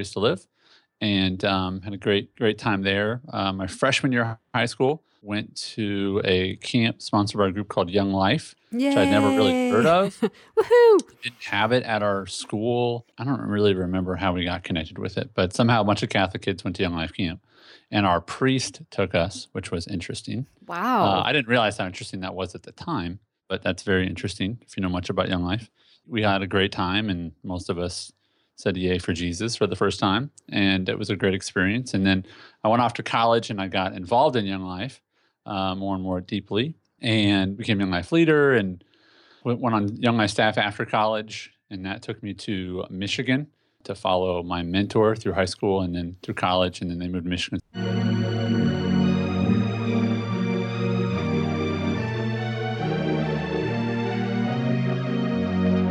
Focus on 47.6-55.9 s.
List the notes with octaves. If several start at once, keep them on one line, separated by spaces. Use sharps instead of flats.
A2 F#3 A#3 F#6
F#2 D3 F#3 A#3
D#6
A2 G3 A#3
D6
A#2 F#3 A#3
D#6
F#2 D#3 G3 A#3 D6
A#2 A3 A5
F#5
D#2 D#3 F#3 A3 G5
A5
A#2 G3 A#3
F#5
C3 F#3 A#3 D#5
F#2 F#3 A#3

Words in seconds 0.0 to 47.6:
i used to live and um, had a great great time there uh, my freshman year of high school went to a camp sponsored by a group called Young Life, Yay. which I'd never really heard of. Woohoo! Didn't have it at our school. I don't really remember how we got connected with it, but somehow a bunch of Catholic kids went to Young Life camp, and our priest took us, which was interesting. Wow! Uh, I didn't realize how interesting that was at the time, but that's very interesting if you know much about Young Life. We had a great time, and most of us said yay for Jesus for the first time, and it was a great experience. And then I went off to college and I got involved in Young Life uh, more and more deeply and became Young Life leader and went, on Young Life staff after college. And that took me to Michigan to follow my mentor through high school and then through college. And then they moved to Michigan.